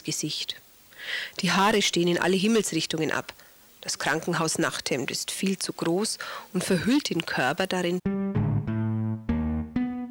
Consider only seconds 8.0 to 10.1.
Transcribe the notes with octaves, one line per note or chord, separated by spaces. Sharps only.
G3
G#1 A2 D3 G#3
A2
D#2 A#3
B3